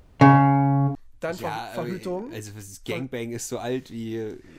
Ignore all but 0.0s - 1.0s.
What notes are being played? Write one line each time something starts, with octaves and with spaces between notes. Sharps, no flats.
C#3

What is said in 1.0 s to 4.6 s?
Dann Ver ja, Verhütung. Also das Gangbang ist so alt wie.